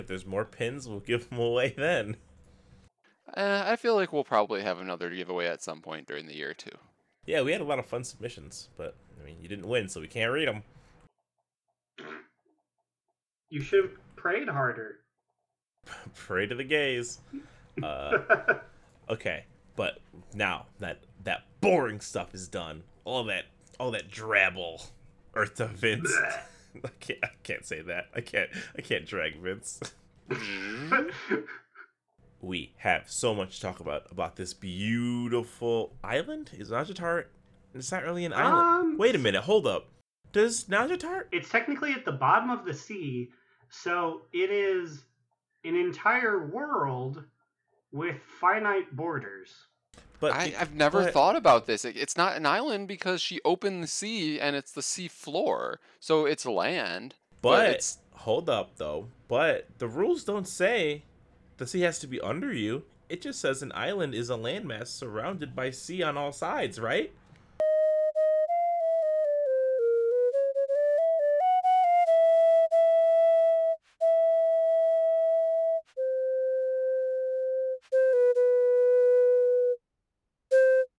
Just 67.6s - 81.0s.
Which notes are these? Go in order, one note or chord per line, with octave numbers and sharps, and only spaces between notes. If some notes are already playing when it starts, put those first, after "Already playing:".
Already playing: D#5
D#5
F5
E5
D#5
D5
C5
A#4
B4
C#5
C#5
C#5
D5
E5
D5
F#5
F#5
F5
E5
E5
E5
C5
C5
B4
B4
C5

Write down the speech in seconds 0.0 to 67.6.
If there's more pins, we'll give them away then. Uh, I feel like we'll probably have another giveaway at some point during the year, too. Yeah, we had a lot of fun submissions, but I mean, you didn't win, so we can't read them. You should have prayed harder. Pray to the gays. Uh, okay, but now that that boring stuff is done, all that all that drabble, Earth to Vince. I can't I can't say that. I can't I can't drag Vince. we have so much to talk about about this beautiful island. Is Nazjatar? It's not really an island. Um, Wait a minute. Hold up. Does Nazjatar? it's technically at the bottom of the sea, so it is an entire world with finite borders. But I, the- I've never but- thought about this. It- It's not an island because she opened the sea and it's the sea floor. So it's land. But it's- hold up though. But the rules don't say the sea has to be under you. It just says an island is a landmass surrounded by sea on all sides, right?